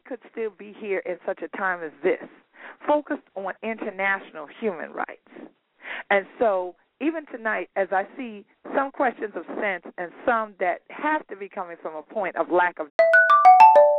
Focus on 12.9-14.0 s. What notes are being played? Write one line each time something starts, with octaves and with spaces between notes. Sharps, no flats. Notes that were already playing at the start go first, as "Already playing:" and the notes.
E5
F#6
D6
F#5
A5
D5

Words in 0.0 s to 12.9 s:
could still be here in such a time as this, focused on international human rights. And so, even tonight, as I see some questions of sense and some that have to be coming from a point of lack of